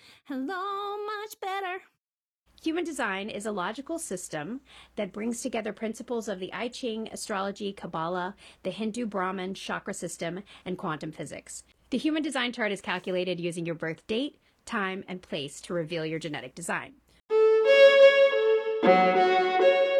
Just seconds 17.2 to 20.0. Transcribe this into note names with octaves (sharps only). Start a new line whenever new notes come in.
A4
C#5
C#5
A4
F#3
F#4
C#5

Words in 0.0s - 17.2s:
Hello, much better. Human design is a logical system that brings together principles of the I Ching, astrology, Kabbalah, the Hindu Brahman chakra system, and quantum physics. The human design chart is calculated using your birth date, time, and place to reveal your genetic design.